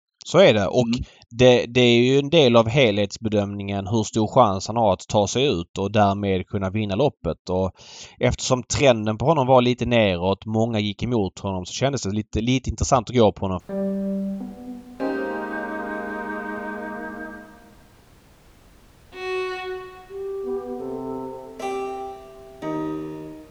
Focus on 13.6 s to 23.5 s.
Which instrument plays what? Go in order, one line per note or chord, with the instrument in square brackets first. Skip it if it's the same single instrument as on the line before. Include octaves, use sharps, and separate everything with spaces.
[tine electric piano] G3
B3
[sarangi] G#3 [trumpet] A#3 [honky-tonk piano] C#4 G4 C5 [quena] D#4
[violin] F#4
[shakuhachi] G4
[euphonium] B3
[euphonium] C3 [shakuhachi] A4
[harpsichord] C4 G4 [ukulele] E5 G5
[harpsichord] D#2 [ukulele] D#4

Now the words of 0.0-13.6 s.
Så är det. Och Mm. det, det är ju en del av helhetsbedömningen hur stor chans han har att ta sig ut och därmed kunna vinna loppet. Och eftersom trenden på honom var lite neråt, många gick emot honom, så kändes det lite, lite intressant att gå på honom.